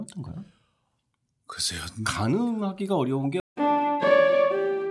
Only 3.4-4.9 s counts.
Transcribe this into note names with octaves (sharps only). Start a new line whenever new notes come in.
D4
C#5 D5
G4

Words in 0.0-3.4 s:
어떤가요? 글쎄요. 가능하기가 어려운 게